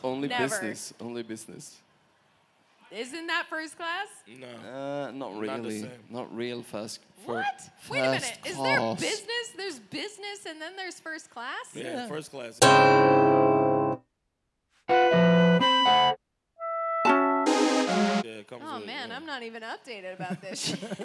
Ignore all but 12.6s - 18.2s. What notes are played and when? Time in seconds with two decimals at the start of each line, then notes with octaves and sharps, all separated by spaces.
12.62 E2 G#2 C#3 C4 E4 G5
14.89 F4 B4 F#5
15.11 F3 F#4 E5
15.60 C4 C5 B5
15.86 A4 C5 F#5
16.59 E5
17.05 C#4 F#4 A5
17.46 C4 D#4 G#4 B4
17.87 F#3 G#3 F5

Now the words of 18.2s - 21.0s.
Yeah, it comes. Oh with, man, yeah. I'm not even updated about this shit.